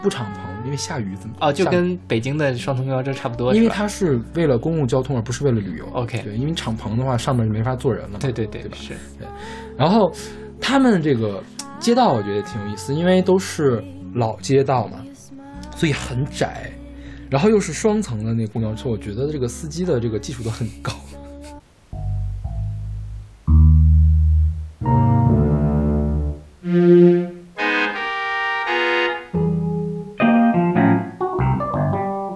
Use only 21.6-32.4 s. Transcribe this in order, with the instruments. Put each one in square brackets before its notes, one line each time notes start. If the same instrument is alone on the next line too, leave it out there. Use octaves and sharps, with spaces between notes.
[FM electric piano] G1
G#1
D#2
[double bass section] D#2 C3 A#3 [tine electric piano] G#2 A#5
[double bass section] D2 [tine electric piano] D#3 A3
[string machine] F3
[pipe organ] G#3 B3 D#4 C5 G#5
G4 A#4
B3 F4 G#4 A#5
[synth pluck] F2 E3 G3 G#4
[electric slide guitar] A#3 G4 C5 D#5
F3
A2 F3 F#3 C4 C#4 E4
[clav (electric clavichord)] F#4
C2
D5
G1
G3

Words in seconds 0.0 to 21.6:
不敞篷，因为下雨怎么哦，就跟北京的双层公交车差不多，因为它是为了公共交通，而不是为了旅游。OK 对，因为敞篷的话上面就没法坐人了嘛。对对对对吧？是然后他们这个街道我觉得挺有意思，因为都是老街道嘛，所以很窄，然后又是双层的那公交车，我觉得这个司机的这个技术都很高。